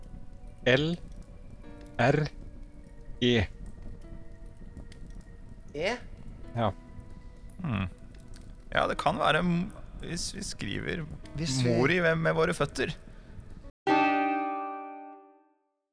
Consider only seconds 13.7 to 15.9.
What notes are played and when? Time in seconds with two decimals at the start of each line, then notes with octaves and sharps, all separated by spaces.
13.87 D4 D#4 G4